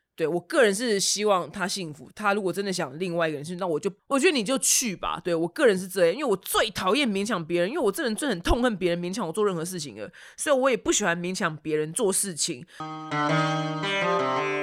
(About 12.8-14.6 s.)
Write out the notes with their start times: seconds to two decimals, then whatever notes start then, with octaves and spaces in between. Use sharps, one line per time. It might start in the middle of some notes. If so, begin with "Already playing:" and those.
Already playing: D#3
13.11 D3
13.29 D#3
13.83 G3
14.01 F3
14.19 C3
14.36 D3